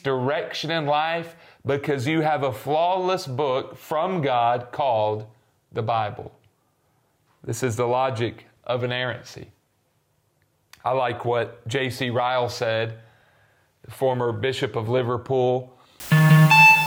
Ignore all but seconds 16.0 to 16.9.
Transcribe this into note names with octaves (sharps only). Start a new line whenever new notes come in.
D#3
D#3
A5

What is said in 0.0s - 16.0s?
direction in life because you have a flawless book from God called the Bible. This is the logic of inerrancy. I like what J.C. Ryle said, the former Bishop of Liverpool,